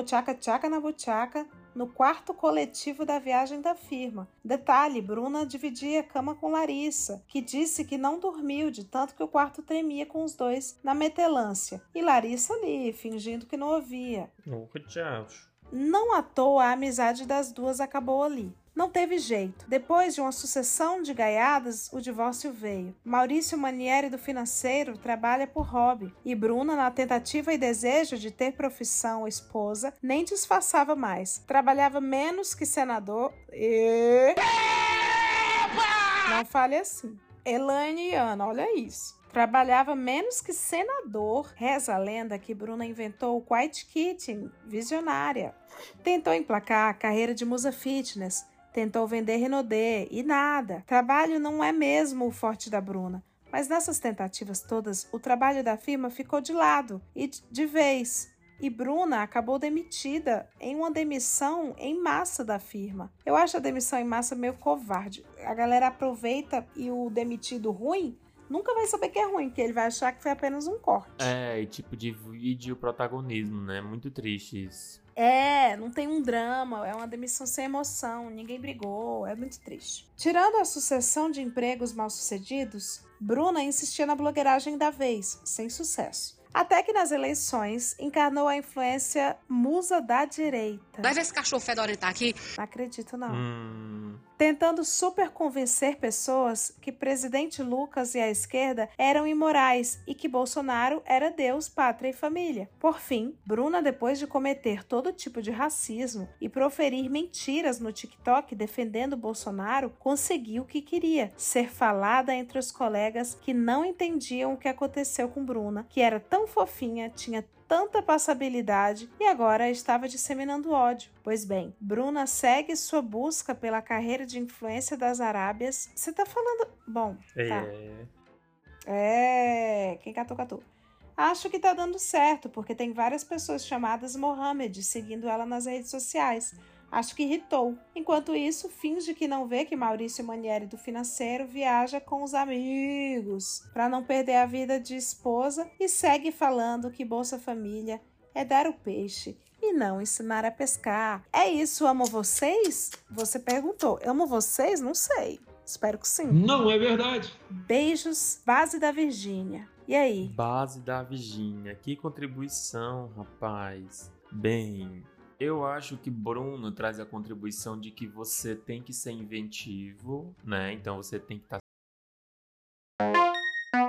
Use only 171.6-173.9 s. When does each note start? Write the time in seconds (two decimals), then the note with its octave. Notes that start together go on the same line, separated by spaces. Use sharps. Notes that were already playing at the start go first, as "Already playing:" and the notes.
173.00 G#2
173.14 F4
173.34 A#6
173.74 B3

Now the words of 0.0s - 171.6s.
tchaca-tchaca na buchaca no quarto coletivo da viagem da firma. Detalhe: Bruna dividia a cama com Larissa, que disse que não dormiu de tanto que o quarto tremia com os dois na metelância. E Larissa ali, fingindo que não ouvia. nunca tchau. Não à toa a amizade das duas acabou ali. Não teve jeito. Depois de uma sucessão de gaiadas, o divórcio veio. Maurício Manieri do financeiro trabalha por hobby e Bruna, na tentativa e desejo de ter profissão ou esposa, nem disfarçava mais. Trabalhava menos que senador e. Não fale assim. Elaine e Ana, olha isso. Trabalhava menos que senador. Reza a lenda que Bruna inventou o Quiet Kitchen, visionária. Tentou emplacar a carreira de musa fitness, tentou vender Renaudet e nada. Trabalho não é mesmo o forte da Bruna. Mas nessas tentativas todas, o trabalho da firma ficou de lado e de vez. E Bruna acabou demitida em uma demissão em massa da firma. Eu acho a demissão em massa meio covarde. A galera aproveita e o demitido ruim nunca vai saber que é ruim, porque ele vai achar que foi apenas um corte. É, e tipo de vídeo protagonismo, né? Muito triste isso. É, não tem um drama, é uma demissão sem emoção, ninguém brigou, é muito triste. Tirando a sucessão de empregos mal sucedidos, Bruna insistia na blogueiragem da vez, sem sucesso. Até que nas eleições encarnou a influência musa da direita. Vai ver esse cachorro fedorento aqui? Não acredito, não. Hum, Tentando super convencer pessoas que presidente Lucas e a esquerda eram imorais e que Bolsonaro era Deus, pátria e família. Por fim, Bruna, depois de cometer todo tipo de racismo e proferir mentiras no TikTok defendendo Bolsonaro, conseguiu o que queria: ser falada entre os colegas que não entendiam o que aconteceu com Bruna, que era tão fofinha, tinha tanta passabilidade e agora estava disseminando ódio. Pois bem, Bruna segue sua busca pela carreira de influência das Arábias. Você tá falando. Bom, tá. é. É. Quem catou, catou. Acho que tá dando certo, porque tem várias pessoas chamadas Mohamed seguindo ela nas redes sociais. Acho que irritou. Enquanto isso, finge que não vê que Maurício Manieri do financeiro viaja com os amigos para não perder a vida de esposa e segue falando que Bolsa Família é dar o peixe e não ensinar a pescar. É isso, amo vocês? Você perguntou. Amo vocês? Não sei. Espero que sim. Não é verdade. Beijos, base da Virgínia. E aí? Base da Virgínia. Que contribuição, rapaz. Bem, eu acho que Bruno traz a contribuição de que você tem que ser inventivo, né? Então você tem que estar